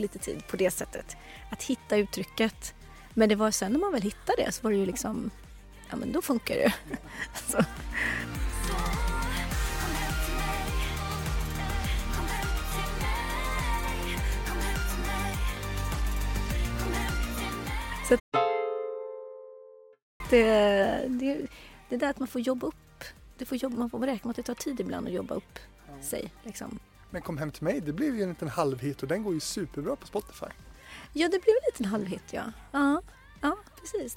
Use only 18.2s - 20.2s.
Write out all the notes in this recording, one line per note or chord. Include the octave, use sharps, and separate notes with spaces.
G#4 A4 C5 F5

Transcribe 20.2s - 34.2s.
att det, det, det är där att man får jobba upp. Det får jobba, man får räkna med att det tar tid ibland att jobba upp ja. sig. Liksom. Men Kom hem till mig, det blev ju en liten halvhit och den går ju superbra på Spotify. Ja, det blev en liten halvhit ja. Ja, ja precis.